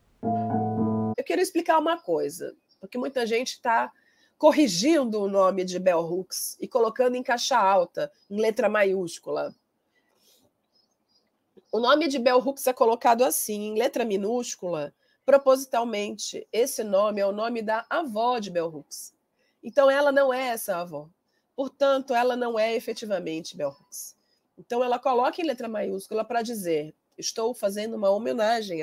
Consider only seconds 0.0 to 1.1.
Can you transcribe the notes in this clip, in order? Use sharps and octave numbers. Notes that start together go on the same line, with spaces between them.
A2 F5
A2 F#5
A2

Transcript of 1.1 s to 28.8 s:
Eu queria explicar uma coisa, porque muita gente está corrigindo o nome de Bell Hooks e colocando em caixa alta, em letra maiúscula. O nome de Bell Hooks é colocado assim, em letra minúscula, propositalmente. Esse nome é o nome da avó de Bell Hooks. Então ela não é essa avó. Portanto, ela não é efetivamente Bell Hooks. Então, ela coloca em letra maiúscula para dizer: estou fazendo uma homenagem